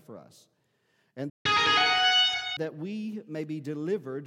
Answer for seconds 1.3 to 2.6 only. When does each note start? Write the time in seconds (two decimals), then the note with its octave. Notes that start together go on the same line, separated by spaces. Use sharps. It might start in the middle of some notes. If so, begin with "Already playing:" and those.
1.46 G#4
1.56 A#4
1.67 G#4
1.77 F#5